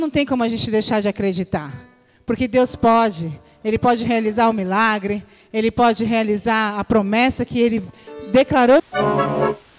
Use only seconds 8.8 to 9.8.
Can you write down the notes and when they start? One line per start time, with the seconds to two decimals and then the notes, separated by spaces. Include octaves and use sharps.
8.93 D2 C#3 G#3 D5 F#5
9.17 C#5 E5
9.41 A4 C#5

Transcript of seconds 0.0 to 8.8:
não tem como a gente deixar de acreditar, porque Deus pode, Ele pode realizar o milagre, Ele pode realizar a promessa que Ele declarou